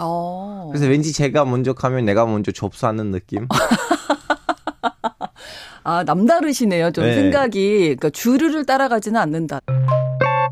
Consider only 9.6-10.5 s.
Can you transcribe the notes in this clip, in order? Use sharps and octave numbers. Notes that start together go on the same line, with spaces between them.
C3
D#5 C6
C5 C#5 A5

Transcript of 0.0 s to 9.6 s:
어. 그래서 왠지 제가 먼저 가면 내가 먼저 접수하는 느낌. 아 남다르시네요. 좀 네. 생각이 그러니까 주류를 따라가지는 않는다.